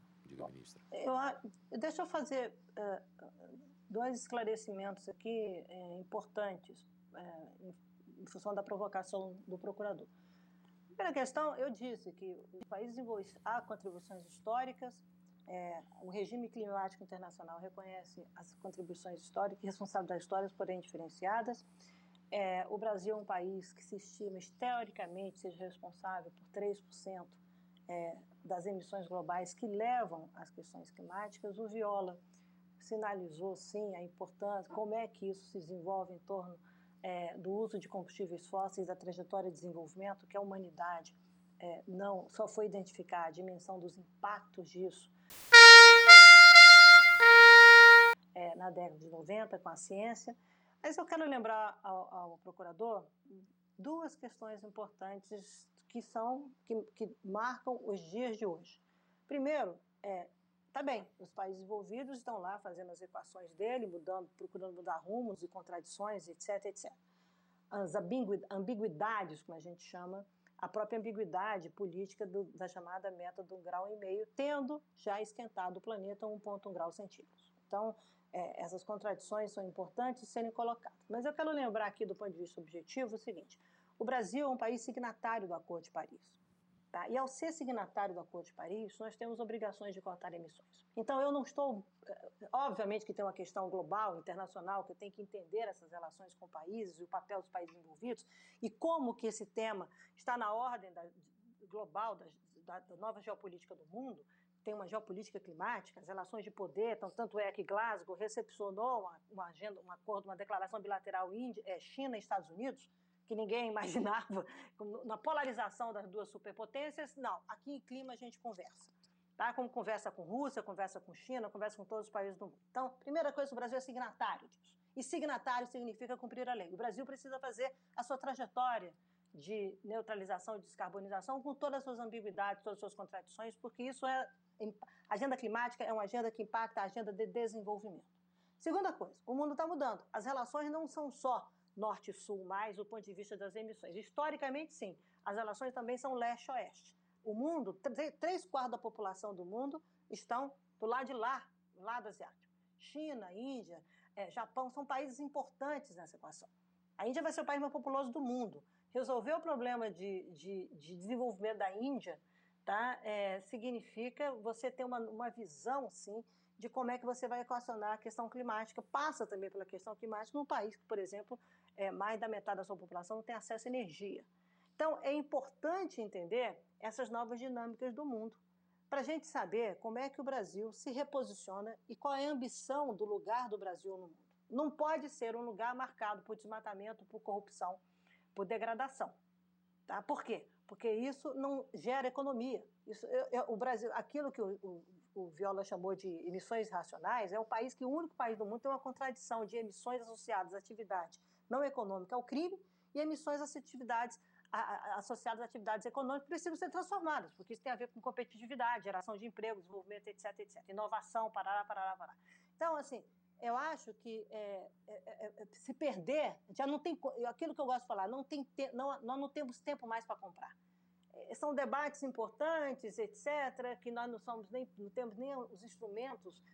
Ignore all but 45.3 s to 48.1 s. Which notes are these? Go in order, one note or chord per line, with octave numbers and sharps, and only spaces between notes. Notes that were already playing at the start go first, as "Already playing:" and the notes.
A#4
F5
F5
A#4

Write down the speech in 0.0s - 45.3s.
Diga, ministra. Eu, deixa eu fazer uh, dois esclarecimentos aqui uh, importantes uh, em, em, função da provocação do procurador. Primeira questão, eu disse que os países há contribuições históricas, o regime climático internacional reconhece as contribuições históricas e responsabilidades históricas, porém diferenciadas. É, o Brasil é um país que se estima, teoricamente, seja responsável por 3% é, das emissões globais que levam às questões climáticas. O Viola sinalizou, sim, a importância, como é que isso se desenvolve em torno é, do uso de combustíveis fósseis, da trajetória de desenvolvimento, que a humanidade é, não só foi identificar a dimensão dos impactos disso